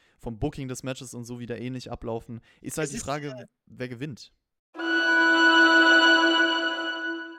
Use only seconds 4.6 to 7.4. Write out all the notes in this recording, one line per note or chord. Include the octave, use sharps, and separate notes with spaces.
E4 F#6